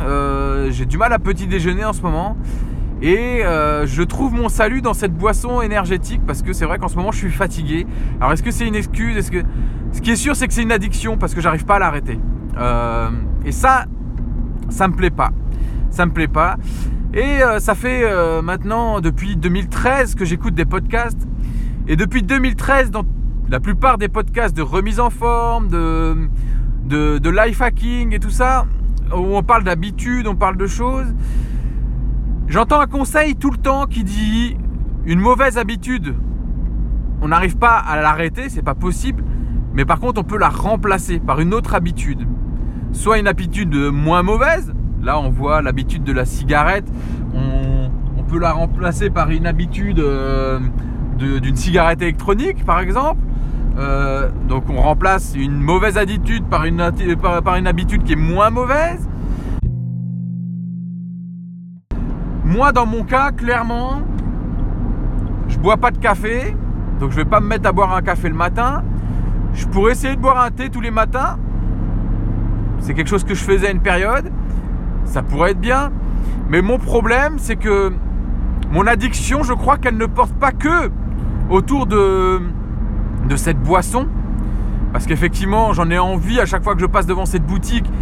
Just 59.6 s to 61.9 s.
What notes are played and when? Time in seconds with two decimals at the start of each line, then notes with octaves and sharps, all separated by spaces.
59.62 B2 F3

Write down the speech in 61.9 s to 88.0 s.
Moi dans mon cas, clairement, je bois pas de café, donc je vais pas me mettre à boire un café le matin. Je pourrais essayer de boire un thé tous les matins. C'est quelque chose que je faisais à une période. Ça pourrait être bien. Mais mon problème, c'est que mon addiction, je crois qu'elle ne porte pas que autour de, de cette boisson. Parce qu'effectivement, j'en ai envie à chaque fois que je passe devant cette boutique